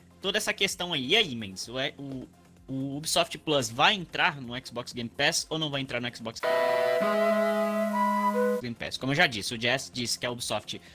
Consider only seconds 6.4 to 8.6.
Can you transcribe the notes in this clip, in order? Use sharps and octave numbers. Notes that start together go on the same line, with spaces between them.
B4 D#5 E5
G#3 G#4
B5
B4